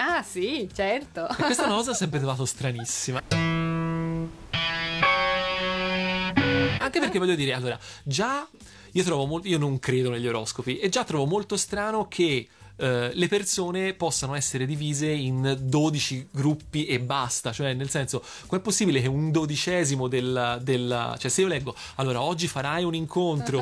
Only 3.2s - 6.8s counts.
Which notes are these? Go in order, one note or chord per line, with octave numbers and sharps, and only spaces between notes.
E3
E3
F#3 C#5 G5 C#6
C#2 G2 C#4 B4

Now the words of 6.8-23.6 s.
Anche perché voglio dire, allora, già io trovo molto. Io non credo negli oroscopi. E già trovo molto strano che. Eh, le persone possano essere divise in 12 gruppi e basta, cioè nel senso, com'è possibile che un dodicesimo del, del- cioè se io leggo, allora oggi farai un incontro,